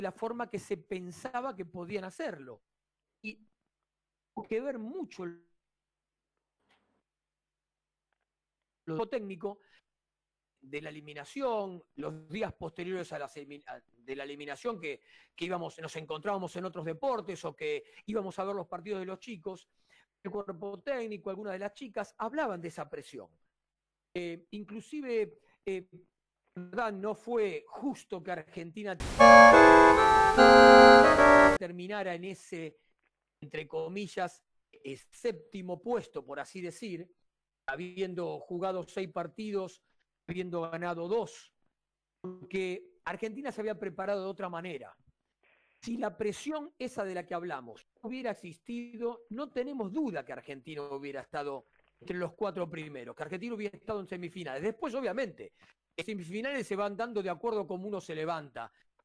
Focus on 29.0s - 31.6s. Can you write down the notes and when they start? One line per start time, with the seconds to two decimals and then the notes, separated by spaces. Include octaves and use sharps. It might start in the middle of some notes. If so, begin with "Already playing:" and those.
29.20 A#3 C#5 D5 G#5 C#6
29.52 E4 G#4 B4 C5 A5 C#6
29.97 G4 A4 G5
30.38 A#3 C4 G#4 G5 F6 F#6
31.03 D#4 C#5 D#5 E5
31.17 D4 G4 A#4 C#5 E5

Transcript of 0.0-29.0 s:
la forma que se pensaba que podían hacerlo. Y que ver mucho lo técnico de la eliminación, los días posteriores a la, de la eliminación que, que íbamos, nos encontrábamos en otros deportes o que íbamos a ver los partidos de los chicos, el cuerpo técnico, algunas de las chicas hablaban de esa presión. Eh, inclusive, eh, verdad, no fue justo que Argentina